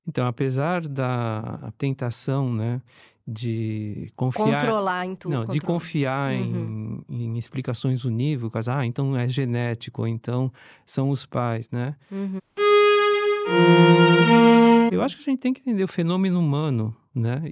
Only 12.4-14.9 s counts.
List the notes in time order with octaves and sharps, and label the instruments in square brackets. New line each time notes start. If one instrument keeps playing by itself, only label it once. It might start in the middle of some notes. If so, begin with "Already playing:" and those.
[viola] G#4
[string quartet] E3 F3 [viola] A#4
[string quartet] A#3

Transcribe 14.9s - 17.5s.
Eu acho que a gente tem que entender o fenômeno humano, né?